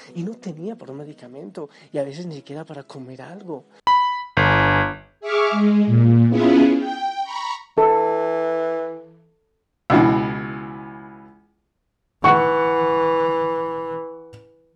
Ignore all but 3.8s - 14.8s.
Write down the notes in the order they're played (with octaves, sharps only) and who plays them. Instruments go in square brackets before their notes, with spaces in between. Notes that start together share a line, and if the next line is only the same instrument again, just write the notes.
[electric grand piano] B5
G1
[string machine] G#4 E5 C#6 D6 F6
G#3
A#2
B3 C#4 E4 F4 G#4
G5
A#5 B5 C#6
[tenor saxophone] E3 [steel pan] A4
[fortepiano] C#2 B2 E3
[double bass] E3 [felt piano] F#5 C#6